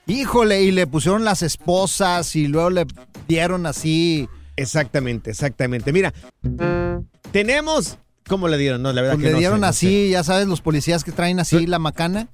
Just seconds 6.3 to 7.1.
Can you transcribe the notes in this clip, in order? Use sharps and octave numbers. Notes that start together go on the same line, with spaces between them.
C2 B2
D3 F3 G#3
F1 A#1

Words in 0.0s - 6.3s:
Híjole, y le pusieron las esposas y luego le dieron así. Exactamente, exactamente. Mira,